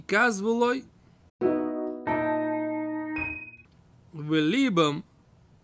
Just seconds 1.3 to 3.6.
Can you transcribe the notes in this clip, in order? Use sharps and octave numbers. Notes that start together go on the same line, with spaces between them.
B3 D#4 E4 F#4
A#2 D#4 E4 G5 A5
D#7